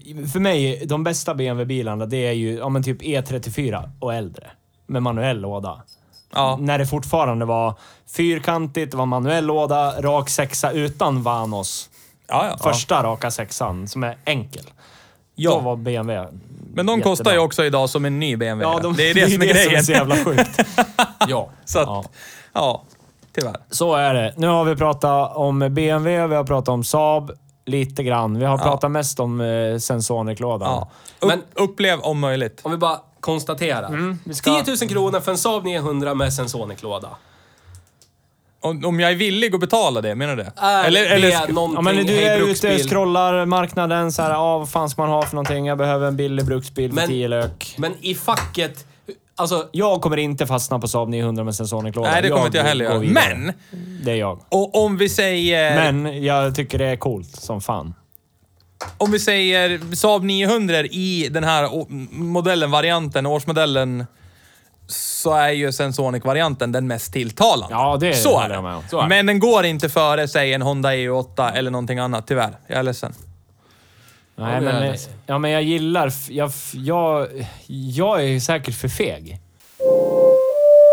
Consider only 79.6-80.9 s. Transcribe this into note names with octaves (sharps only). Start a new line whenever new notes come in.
D#2 D3 F3 G#3 C5
D5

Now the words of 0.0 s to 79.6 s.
för mig, de bästa BMW-bilarna, det är ju ja, men typ E34 och äldre. Med manuell låda. Ja. När det fortfarande var fyrkantigt, det var manuell låda, rak sexa utan Vanos. Ja, ja. Första raka sexan, som är enkel. Ja. Då var BMW Men de jättebra. kostar ju också idag som en ny BMW. Ja, de, det är det, som är grejen. så jävla sjukt. Ja. Så att, Ja. ja. Tyvärr. Så är det. Nu har vi pratat om BMW, vi har pratat om Saab lite grann. Vi har pratat mest om eh, Sensonic-lådan. Ja. Upp, Men- upplev om möjligt. Om vi bara konstaterar. Mm, vi ska- 10 000 kronor för en Saab 900 med Sensonic-låda. Om, om jag är villig att betala det, menar du det? Är eller, eller, det Ja, men du är ute och scrollar marknaden så här, ah, vad fan ska man ha för någonting? Jag behöver en billig bruksbil för Men- 10 lök. Men i facket... Alltså, Jag kommer inte fastna på Saab 900 med Sensonic-låda. Nej, det kommer inte jag heller göra. Men, Det är jag. och om vi säger... Men jag tycker det är coolt som fan. Om vi säger Saab 900 i den här modellen, varianten, årsmodellen så är ju Sensonic-varianten den mest tilltalande. Ja, det så håller är det. Så är det. Men den går inte före, säg en Honda EU8 eller någonting annat, tyvärr. Jag är ledsen. Nej, men, ja, men jag gillar... Jag, jag, jag är säkert för feg